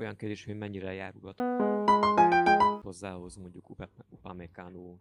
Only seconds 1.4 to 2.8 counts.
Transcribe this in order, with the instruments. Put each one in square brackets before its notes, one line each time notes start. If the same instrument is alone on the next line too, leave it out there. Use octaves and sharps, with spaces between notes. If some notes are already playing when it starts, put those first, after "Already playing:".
Already playing: [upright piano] B3
G#3
G#3 B5
C6
F3 G#5
G5
G#3 G5
B5